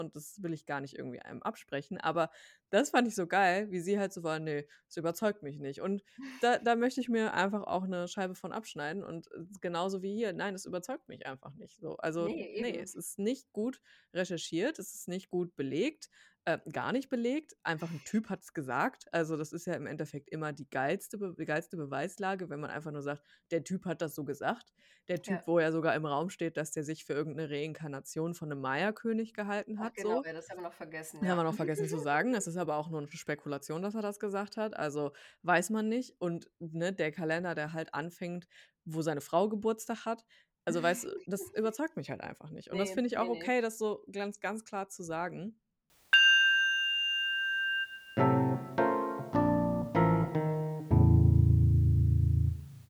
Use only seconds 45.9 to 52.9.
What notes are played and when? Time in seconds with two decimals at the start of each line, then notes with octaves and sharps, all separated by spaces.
46.13 G6 F7
48.17 A2 C3 F#3 A4 E5
48.78 A3 C#4 F4 A#4 C5
49.33 A#1 F2 D4 D5
49.95 A1 E3 F3 A#4 E5
50.35 D#3
50.91 E2 A2 C#3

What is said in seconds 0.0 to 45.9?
Und das will ich gar nicht irgendwie einem absprechen. Aber das fand ich so geil, wie sie halt so war, nee, das überzeugt mich nicht. Und da, da möchte ich mir einfach auch eine Scheibe von abschneiden. Und äh, genauso wie hier, nein, es überzeugt mich einfach nicht. So, also, Nee, nee, es ist nicht gut recherchiert, es ist nicht gut belegt, äh, gar nicht belegt. Einfach ein Typ hat es gesagt. Also, das ist ja im Endeffekt immer die geilste, Be geilste Beweislage, wenn man einfach nur sagt, der Typ hat das so gesagt. Der Typ, Ja. wo ja sogar im Raum steht, dass der sich für irgendeine Reinkarnation von einem Maya-König gehalten Ach, hat. genau, so. ja, das haben wir noch vergessen. Haben wir noch vergessen zu sagen. Es ist aber auch nur eine Spekulation, dass er das gesagt hat. Also weiß man nicht. Und ne, der Kalender, der halt anfängt, wo seine Frau Geburtstag hat. Also weißt du, das überzeugt mich halt einfach nicht. Und das Nee, finde ich auch nee. okay, das so ganz, ganz klar zu sagen.